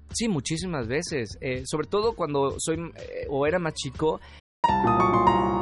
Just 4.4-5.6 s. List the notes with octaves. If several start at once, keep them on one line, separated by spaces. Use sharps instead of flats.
A#5
C2 A5
A#2 D#6
F#3 C#6
A#2 C6
C2 A#5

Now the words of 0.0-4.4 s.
Sí, muchísimas veces. Eh, sobre todo cuando soy eh, o era más chico,